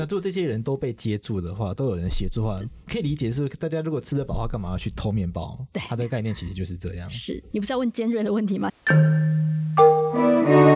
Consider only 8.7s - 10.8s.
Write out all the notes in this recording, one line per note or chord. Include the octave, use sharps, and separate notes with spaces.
D#3 G6 A6
A#4 G5 D6
B3 E4 D5
D3 D#4 F#4